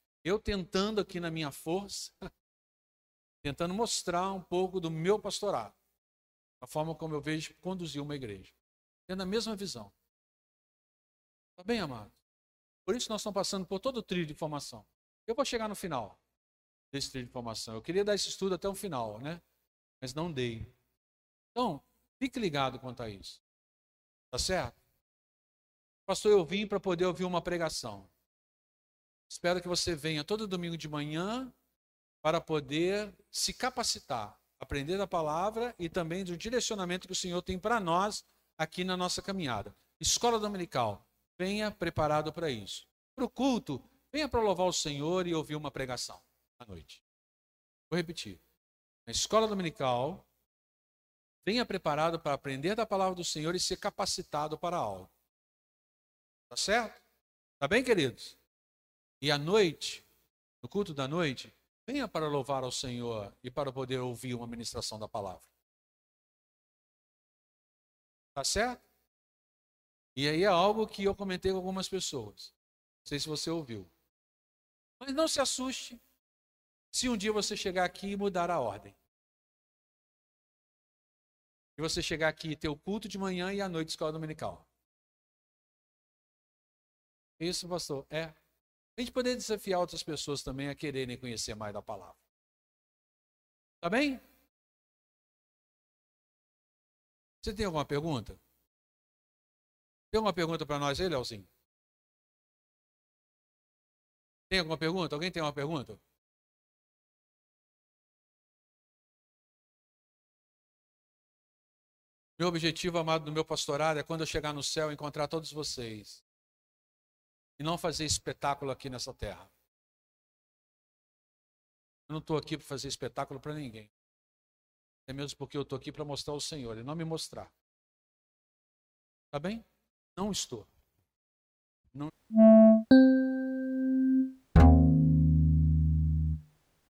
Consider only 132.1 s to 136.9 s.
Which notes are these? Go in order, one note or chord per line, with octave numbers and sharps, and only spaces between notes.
A3
C4
D#2 C4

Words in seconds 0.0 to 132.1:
eu tentando aqui na minha força, tentando mostrar um pouco do meu pastorado, a forma como eu vejo conduzir uma igreja. Tendo a mesma visão. Tá bem, amado? Por isso nós estamos passando por todo o trilho de formação. Eu vou chegar no final desse trilho de formação. Eu queria dar esse estudo até o final, né? Mas não dei. Então, fique ligado quanto a isso. Tá certo? Pastor, eu vim para poder ouvir uma pregação. Espero que você venha todo domingo de manhã para poder se capacitar, aprender a palavra e também do direcionamento que o Senhor tem para nós aqui na nossa caminhada. Escola Dominical, venha preparado para isso. Para o culto, venha para louvar o Senhor e ouvir uma pregação à noite. Vou repetir. na escola dominical, venha preparado para aprender da palavra do Senhor e ser capacitado para algo. Tá certo? Tá bem, queridos? E à noite, no culto da noite, venha para louvar ao Senhor e para poder ouvir uma ministração da palavra. Tá certo? E aí é algo que eu comentei com algumas pessoas. Não sei se você ouviu. Mas não se assuste se um dia você chegar aqui e mudar a ordem. E você chegar aqui e ter o culto de manhã e à noite escola dominical. Isso, pastor, é. A gente poder desafiar outras pessoas também a quererem conhecer mais da palavra. Tá bem? Você tem alguma pergunta? Tem alguma pergunta para nós aí, Leozinho? Tem alguma pergunta? Alguém tem uma pergunta? Meu objetivo, amado, no meu pastorado é quando eu chegar no céu encontrar todos vocês e não fazer espetáculo aqui nessa terra. Eu não estou aqui para fazer espetáculo para ninguém. É mesmo porque eu estou aqui para mostrar o Senhor e não me mostrar. Tá bem? Não estou. Não